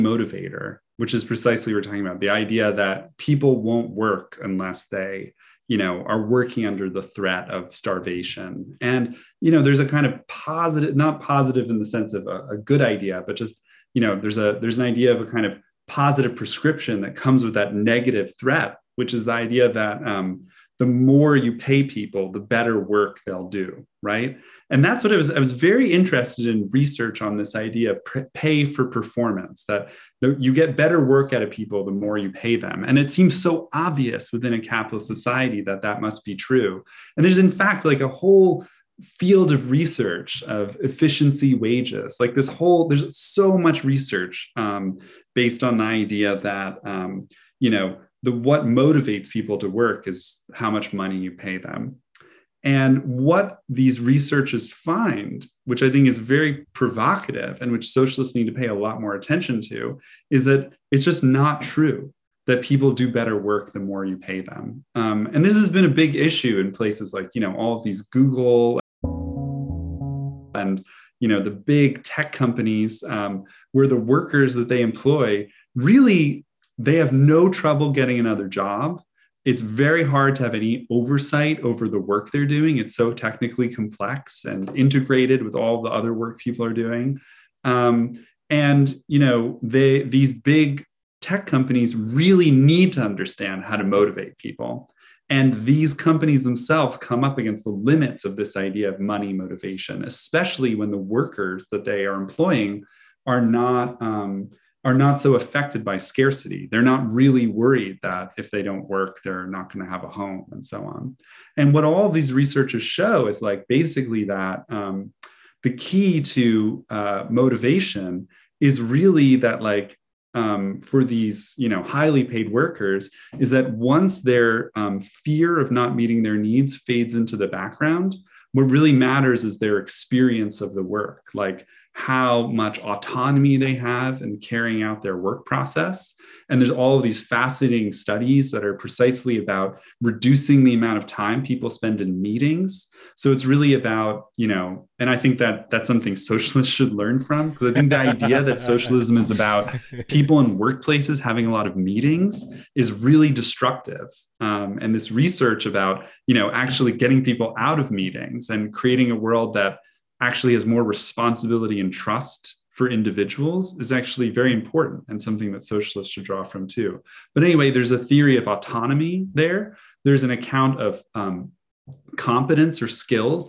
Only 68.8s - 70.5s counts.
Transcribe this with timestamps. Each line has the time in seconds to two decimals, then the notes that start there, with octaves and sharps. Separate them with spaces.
69.04 E2 B3 C#4
69.36 C#3
69.69 E2
70.01 C#3